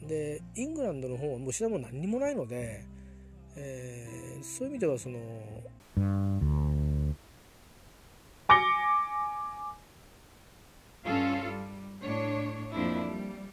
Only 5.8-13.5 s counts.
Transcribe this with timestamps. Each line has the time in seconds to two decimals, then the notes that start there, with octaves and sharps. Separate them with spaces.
5.97 G2
6.41 D2
8.49 G#5 D6 A#6 C#7 G7
11.05 G2 C#4 F4 A4 F5
11.45 G3
12.02 A2 D4 C#5
12.72 F2 F3 A#3 D4 E4
13.07 G3